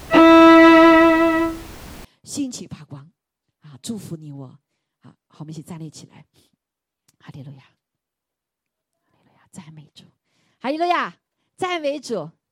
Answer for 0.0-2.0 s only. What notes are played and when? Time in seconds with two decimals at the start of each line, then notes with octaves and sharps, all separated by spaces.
0.11 E4 E5